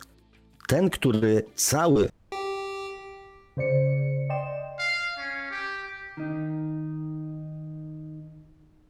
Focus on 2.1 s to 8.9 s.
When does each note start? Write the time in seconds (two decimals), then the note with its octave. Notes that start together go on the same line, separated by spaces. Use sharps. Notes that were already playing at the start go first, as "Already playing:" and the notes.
2.32 G4
3.57 C#3 C5 D5 C#7
4.30 D5 D#5 G5 C6 E7
4.79 F5
5.18 C#4
5.51 G4
6.17 D#3 D#4